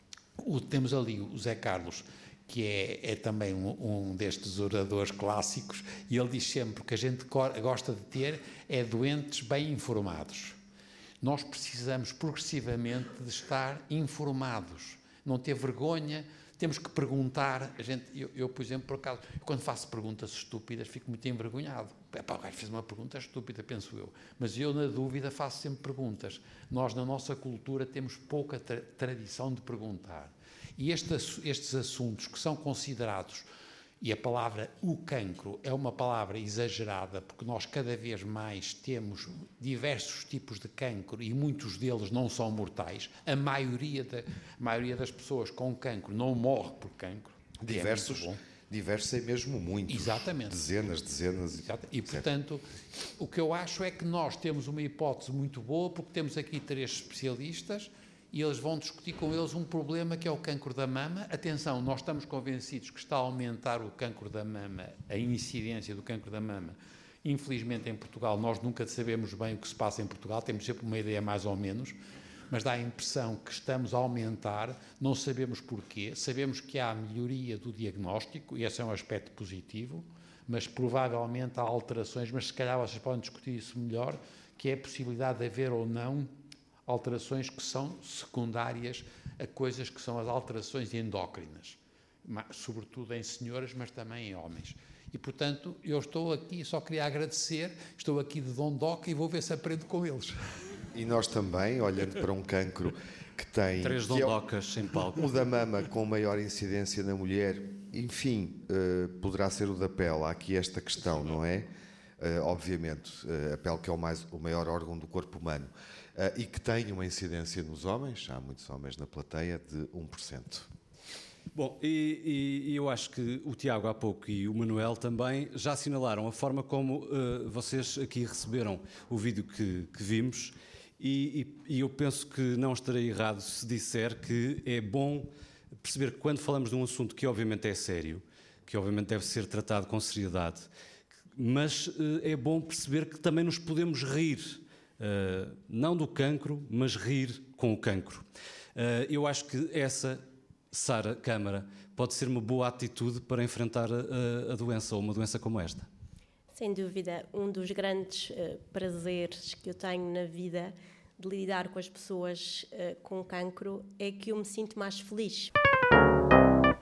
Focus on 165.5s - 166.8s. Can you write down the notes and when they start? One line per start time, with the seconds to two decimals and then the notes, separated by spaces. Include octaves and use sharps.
165.55 D5
165.65 C#5
165.73 C5
165.83 B4
165.91 D2 C#3 F#3 A#4
166.31 C2 C3 E3 D#5
166.64 D5